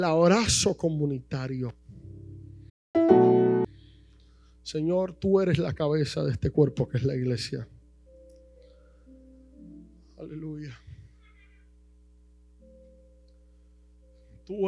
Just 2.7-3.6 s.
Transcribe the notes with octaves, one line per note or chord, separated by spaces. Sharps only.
E4
B2 F#3 A3 F#4